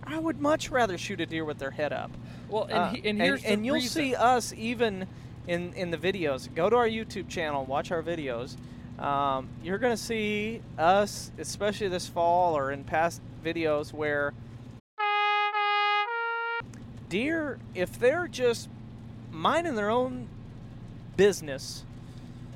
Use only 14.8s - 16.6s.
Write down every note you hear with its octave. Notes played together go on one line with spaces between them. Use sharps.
G#4
G#4
A#4